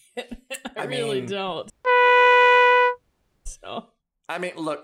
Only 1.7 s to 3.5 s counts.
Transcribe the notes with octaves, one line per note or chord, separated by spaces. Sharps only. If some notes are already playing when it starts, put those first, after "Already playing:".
B4